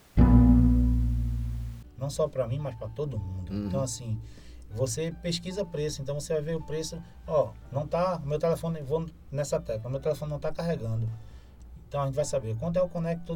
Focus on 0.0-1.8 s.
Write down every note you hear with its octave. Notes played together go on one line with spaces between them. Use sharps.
A#1 A#2 D#3 B3